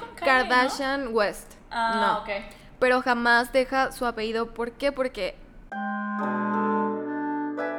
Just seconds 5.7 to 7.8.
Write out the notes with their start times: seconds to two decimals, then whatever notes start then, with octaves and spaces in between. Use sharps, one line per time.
5.72 G#3 G5
6.19 B2 D4 G#4
6.53 A4
7.04 D4
7.57 B4 D5 E5 G#5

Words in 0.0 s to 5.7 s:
con Kanye, Kardashian West. Ah, no. ok. Pero jamás deja su apellido. ¿Por qué? Porque